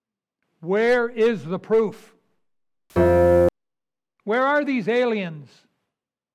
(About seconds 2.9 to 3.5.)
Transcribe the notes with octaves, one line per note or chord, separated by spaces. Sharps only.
F2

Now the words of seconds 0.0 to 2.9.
Where is the proof?